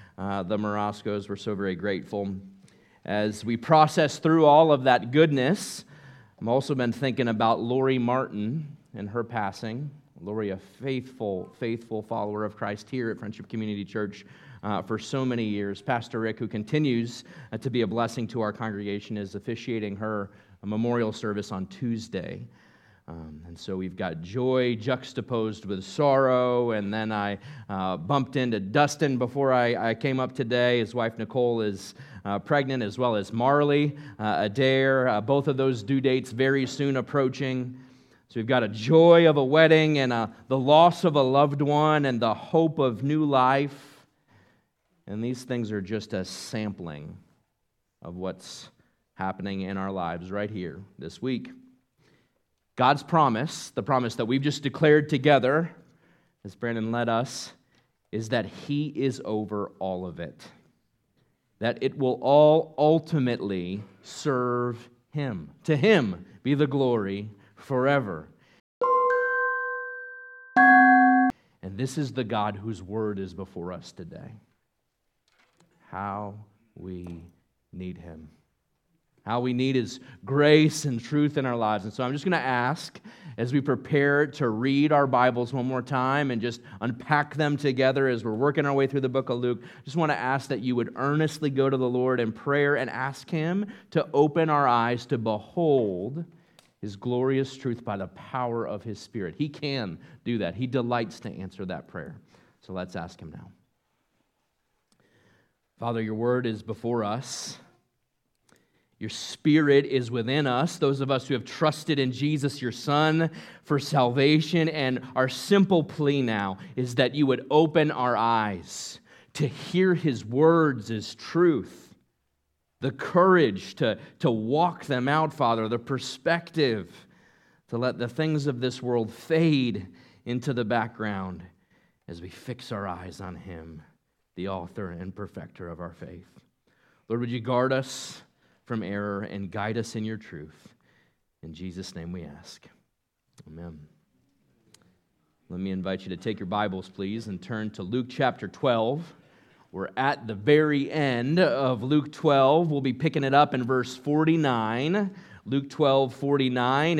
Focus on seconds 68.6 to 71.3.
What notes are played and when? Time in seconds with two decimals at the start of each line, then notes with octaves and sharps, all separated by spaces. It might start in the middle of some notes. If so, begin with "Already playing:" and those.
68.81 B4 C6
69.10 G6
70.56 C4 F#5 C#6 G6 G#6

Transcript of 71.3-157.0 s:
And this is the God whose word is before us today. How we need him. How we need his grace and truth in our lives. And so I'm just going to ask as we prepare to read our Bibles one more time and just unpack them together as we're working our way through the book of Luke, just want to ask that you would earnestly go to the Lord in prayer and ask him to open our eyes to behold his glorious truth by the power of his Spirit. He can do that. He delights to answer that prayer. So let's ask him now. Father, your word is before us. Your spirit is within us, those of us who have trusted in Jesus, your Son, for salvation. And our simple plea now is that you would open our eyes to hear his words as truth the courage to, to walk them out, Father, the perspective to let the things of this world fade into the background as we fix our eyes on Him, the author and perfecter of our faith. Lord, would you guard us from error and guide us in your truth? In Jesus' name we ask. Amen. Let me invite you to take your Bibles, please, and turn to Luke chapter 12. We're at the very end of Luke 12. We'll be picking it up in verse 49. Luke 12, 49.